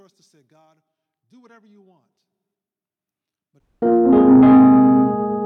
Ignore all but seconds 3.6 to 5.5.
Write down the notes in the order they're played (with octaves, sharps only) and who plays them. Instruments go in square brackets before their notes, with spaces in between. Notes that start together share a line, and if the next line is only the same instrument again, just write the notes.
[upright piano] F3 [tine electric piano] A#3 A#4
[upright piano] C4
[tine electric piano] G#3 G#4
[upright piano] C3
[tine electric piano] G#3 G#4
[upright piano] C3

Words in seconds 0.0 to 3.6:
us to say, God, do whatever you want. But